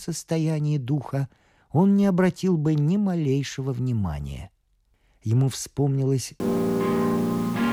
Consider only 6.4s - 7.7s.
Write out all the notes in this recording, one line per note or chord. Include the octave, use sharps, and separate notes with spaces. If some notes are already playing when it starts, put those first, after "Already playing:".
Already playing: G2 A#2 F3 G#3
A#2 F3 G#3
A#2 G3 A#3 C#4 F4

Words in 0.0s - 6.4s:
состоянии духа он не обратил бы ни малейшего внимания— ему вспомнилась